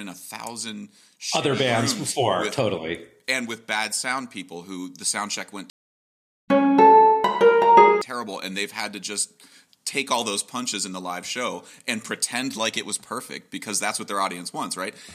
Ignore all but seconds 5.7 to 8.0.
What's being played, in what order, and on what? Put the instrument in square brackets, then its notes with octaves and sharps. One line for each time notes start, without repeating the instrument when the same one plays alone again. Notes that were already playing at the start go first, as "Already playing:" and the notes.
[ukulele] C#4
A4
B5
A#4
A#5
G#4